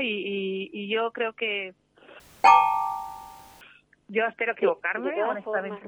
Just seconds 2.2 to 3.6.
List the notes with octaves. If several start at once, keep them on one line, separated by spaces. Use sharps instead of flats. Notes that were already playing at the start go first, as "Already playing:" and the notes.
G5 A5 A#5 D6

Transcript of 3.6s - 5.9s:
Yo espero equivocarme, de todas formas, honestamente.